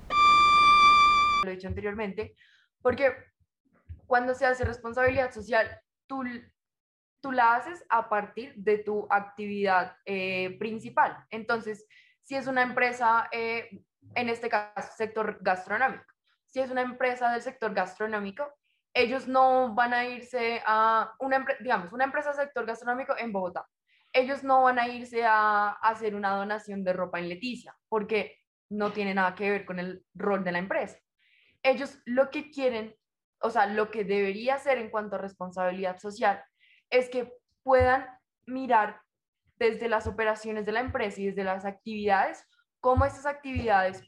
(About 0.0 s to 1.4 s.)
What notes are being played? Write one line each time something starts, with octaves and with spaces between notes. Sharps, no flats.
D6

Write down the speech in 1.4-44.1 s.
lo he dicho anteriormente, porque cuando se hace responsabilidad social, tú, tú la haces a partir de tu actividad eh, principal. Entonces, si es una empresa, eh, en este caso, sector gastronómico, si es una empresa del sector gastronómico, ellos no van a irse a una, digamos, una empresa sector gastronómico en Bogotá. Ellos no van a irse a, hacer una donación de ropa en Leticia, porque no tiene nada que ver con el rol de la empresa. Ellos lo que quieren, o sea, lo que debería hacer en cuanto a responsabilidad social, es que puedan mirar desde las operaciones de la empresa y desde las actividades, cómo estas actividades